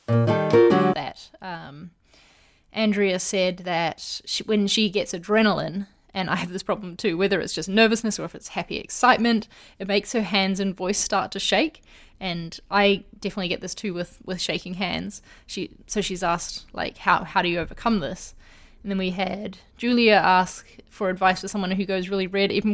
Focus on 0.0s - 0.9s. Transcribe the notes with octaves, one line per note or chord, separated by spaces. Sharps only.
A#2 A#3
D#3 G3 G4 A4
F4 F#4 A4 A#4 C5 D5
D3 F#3 G#3 F#4 G4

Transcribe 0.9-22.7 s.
that. Um, Andrea said that she, when she gets adrenaline, and I have this problem too, whether it's just nervousness or if it's happy excitement, it makes her hands and voice start to shake. And I definitely get this too with, with shaking hands. She so she's asked like how how do you overcome this? And then we had Julia ask for advice for someone who goes really red even